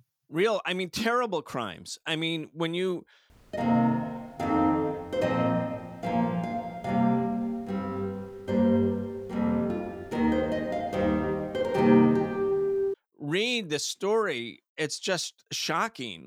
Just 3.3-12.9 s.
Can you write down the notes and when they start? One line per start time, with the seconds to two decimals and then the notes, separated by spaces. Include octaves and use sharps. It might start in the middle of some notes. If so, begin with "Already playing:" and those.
3.53 D#5
3.57 C3 D#3 A#3 F5
4.39 F2 D#3 C4 F5
5.13 C5
5.21 A#2 F3 C4 D#5
6.03 A#2 F3 A#3 F5
6.43 F5
6.84 C3 G3 A#3 F5
7.66 G2 G3 C4
8.47 G2 G3 A#3 C5
9.29 F2 C3 G3 A#3
9.70 F4
10.11 D#2 D#3 A#3 A#4
10.32 C5
10.52 D#5
10.72 F5
10.93 D#2 D#3 G3 C5
11.55 C5
11.65 A#4
11.74 C3 D#3 G3 A#3 G4
12.15 G4